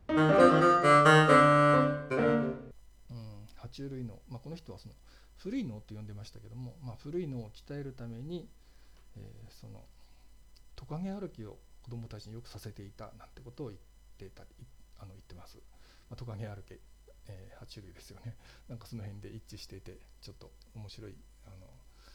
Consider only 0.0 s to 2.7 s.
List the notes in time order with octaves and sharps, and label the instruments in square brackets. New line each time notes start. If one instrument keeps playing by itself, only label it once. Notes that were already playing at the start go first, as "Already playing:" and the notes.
[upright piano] D#4
[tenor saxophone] D#3
[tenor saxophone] G3 [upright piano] D4
[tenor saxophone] F3 [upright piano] C4
[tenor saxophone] D#3
F3
D3
D#3
[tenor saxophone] D3 [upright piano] C4
[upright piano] C4
[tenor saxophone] C3
[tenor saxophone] D3 [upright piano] A#3
[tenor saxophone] C3